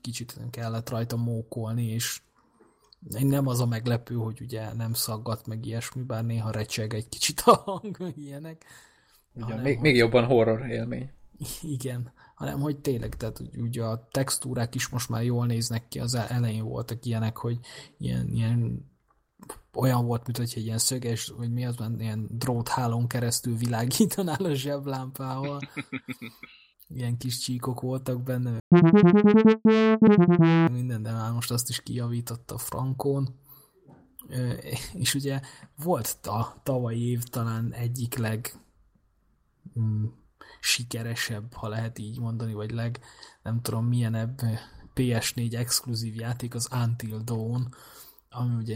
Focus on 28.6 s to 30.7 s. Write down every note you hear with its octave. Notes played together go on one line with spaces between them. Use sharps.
F3
E3
G#3
F3
G#3
G#3
A3
A3
A3
A3
G#3
F3
F3
E3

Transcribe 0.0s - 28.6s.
kicsit kellett rajta mókolni, és nem az a meglepő, hogy ugye nem szaggat meg ilyesmi, bár néha recseg egy kicsit a hang, ilyenek. Ugyan, még, hogy... még jobban horror élmény. Igen, hanem hogy tényleg, tehát ugye a textúrák is most már jól néznek ki, az elején voltak ilyenek, hogy ilyen, ilyen olyan volt, mint hogy egy ilyen szöges, vagy mi az, ilyen dróthálón keresztül világítanál a zseblámpával. Ilyen kis csíkok voltak benne,